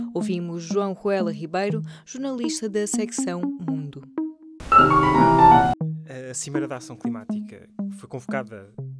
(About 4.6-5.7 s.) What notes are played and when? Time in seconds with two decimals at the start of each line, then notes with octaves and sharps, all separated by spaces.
4.72 E6
4.78 C3 D#3 F6
4.90 C#6
5.03 B5
5.15 C3 E3 A#5
5.39 A5
5.51 A#2 F#5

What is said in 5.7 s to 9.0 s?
A Cimeira da Ação Climática foi convocada